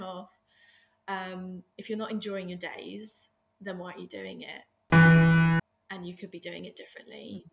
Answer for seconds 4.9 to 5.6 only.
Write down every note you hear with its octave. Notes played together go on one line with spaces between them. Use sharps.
E3